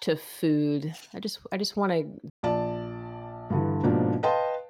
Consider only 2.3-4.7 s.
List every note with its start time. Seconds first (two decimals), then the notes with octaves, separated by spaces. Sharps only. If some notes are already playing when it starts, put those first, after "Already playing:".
2.43 A#1 D5 A5
3.50 G2 D3 E3
3.83 G#2 B2 F3 A#3 D4
4.23 B4 D#5 F5 G5 A5 C6